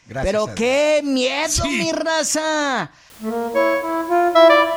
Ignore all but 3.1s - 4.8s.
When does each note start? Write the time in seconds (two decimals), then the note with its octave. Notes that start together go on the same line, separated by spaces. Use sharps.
3.21 A3
3.29 A#3
3.55 E4 C#5
3.82 E4
4.09 F4
4.35 E4 E5
4.49 D5
4.58 E4